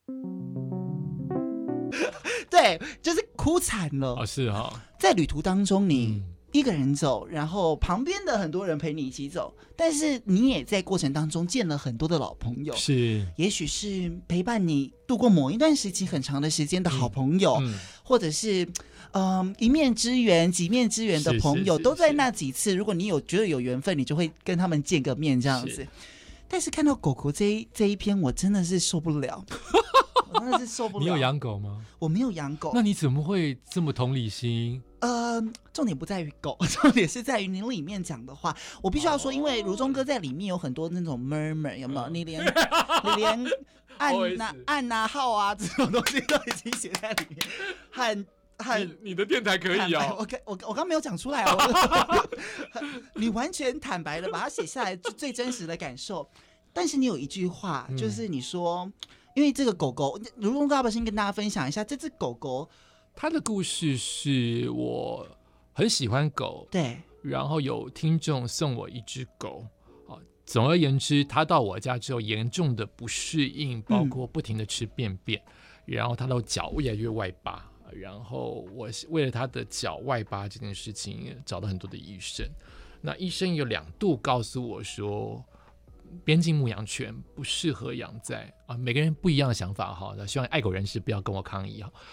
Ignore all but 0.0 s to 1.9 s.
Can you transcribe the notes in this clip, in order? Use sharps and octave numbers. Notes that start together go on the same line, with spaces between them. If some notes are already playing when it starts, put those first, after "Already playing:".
C4
F#3
C3
C3
F#3
D3
E2
C4
F#4
C4 E4
A3
B2 D4 F#4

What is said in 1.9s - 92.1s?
对，就是哭惨了。啊，是哈、哦，在旅途当中你。嗯一个人走，然后旁边的很多人陪你一起走，但是你也在过程当中见了很多的老朋友，是，也许是陪伴你度过某一段时期很长的时间的好朋友，嗯嗯、或者是嗯、呃、一面之缘、几面之缘的朋友，都在那几次。如果你有觉得有缘分，你就会跟他们见个面这样子。是，但是看到狗狗这一这一篇，我真的是受不了。我真的是受不了。你有养狗吗？我没有养狗。那你怎么会这么同理心？呃，重点不在于狗， 重点是在于你里面讲的话。我必须要说，因为如中哥在里面有很多那种 murmur，有没有？你连你连按呐 按呐号啊这种东西都已经写在里面，很很你。你的电台可以哦。我我我刚没有讲出来哦。你完全坦白的把它写下来，最真实的感受。但是你有一句话，就是你说。嗯因为这个狗狗，如龙爸爸先跟大家分享一下这只狗狗？它的故事是我很喜欢狗，对，然后有听众送我一只狗，啊，总而言之，它到我家之后严重的不适应，包括不停的吃便便，嗯、然后它的脚越来越外八，然后我为了他的脚外八这件事情找了很多的医生，那医生有两度告诉我说。边境牧羊犬不适合养在啊，每个人不一样的想法哈。那希望爱狗人士不要跟我抗议哈。